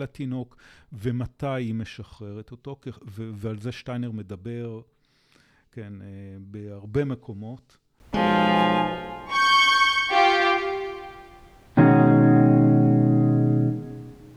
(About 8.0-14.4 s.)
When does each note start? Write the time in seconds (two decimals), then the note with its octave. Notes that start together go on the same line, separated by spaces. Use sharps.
8.14 B1 F3 G#3 G#5
9.32 C#6 G6
10.12 F4 G4
11.77 B2 D#3 G#3 C#4 F#4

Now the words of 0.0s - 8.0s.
לתינוק ומתי היא משחררת אותו, ו- ועל זה שטיינר מדבר, כן, אה, בהרבה מקומות.